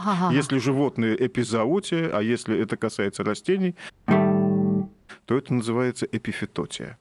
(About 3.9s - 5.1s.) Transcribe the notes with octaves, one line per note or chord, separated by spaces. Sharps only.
A2 D#3 G3 A3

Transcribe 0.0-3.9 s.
Ага. Если животные– эпизоотия, а если это касается растений,